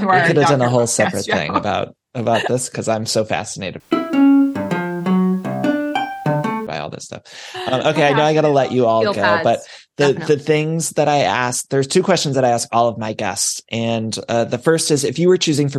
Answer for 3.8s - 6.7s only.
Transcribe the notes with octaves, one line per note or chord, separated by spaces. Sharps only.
E4
C#4
G2
F3
F#3
C2
D4
G5
D3
A3